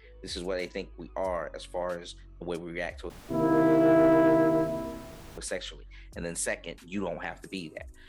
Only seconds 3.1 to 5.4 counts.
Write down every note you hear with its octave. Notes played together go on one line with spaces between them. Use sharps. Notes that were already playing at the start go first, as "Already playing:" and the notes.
C3 D#3 A#3 E4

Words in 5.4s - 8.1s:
it sexually. And then second, you don't have to be that.